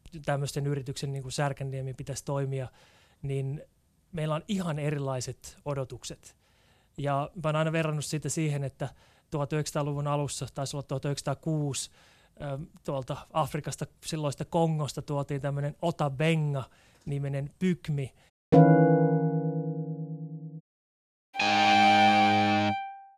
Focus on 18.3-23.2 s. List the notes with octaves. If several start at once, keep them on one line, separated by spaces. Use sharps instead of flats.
D#3 E3 C#4 B4 F5
G#2 G5 G#5